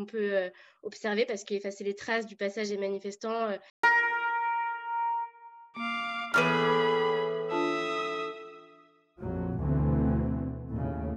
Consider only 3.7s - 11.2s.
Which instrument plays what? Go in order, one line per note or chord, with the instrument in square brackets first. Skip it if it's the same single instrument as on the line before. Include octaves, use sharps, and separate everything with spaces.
[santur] A#4
[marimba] A#3 [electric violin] F5 D6
[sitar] A2 [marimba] E3 B3 [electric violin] G#4 B5 [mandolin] B4 D6 F6
[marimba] D4 F4 A5 [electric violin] E5 D#6
[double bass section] A#1 F2 F#3
D2 B2 D3 E3 C4
D#2 A2 C#3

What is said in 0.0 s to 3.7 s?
peut observer parce qu'effacer les traces du passage des manifestants,